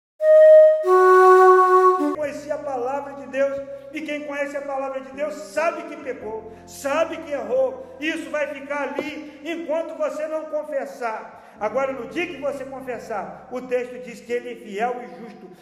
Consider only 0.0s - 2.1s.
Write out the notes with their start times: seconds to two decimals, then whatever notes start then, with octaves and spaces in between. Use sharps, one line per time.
0.21 D#5
0.84 F#4
1.99 D4